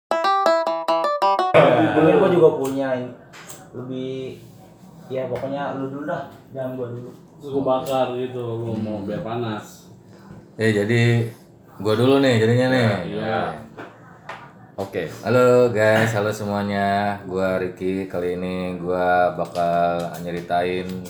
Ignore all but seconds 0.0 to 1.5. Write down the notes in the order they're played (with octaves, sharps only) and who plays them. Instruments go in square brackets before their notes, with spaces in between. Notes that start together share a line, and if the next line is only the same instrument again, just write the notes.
[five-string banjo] E4
G4
E4
E3
E3
D5
G3
F#4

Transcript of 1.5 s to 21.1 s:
mungkin gua juga punya lebih ya pokoknya lu dulu dah jangan gua dulu terus gue bakar gitu gue mau biar panas Eh jadi gua dulu nih jadinya nih. iya Oke. Halo guys, halo semuanya. Gua Ricky. Kali ini gua bakal nyeritain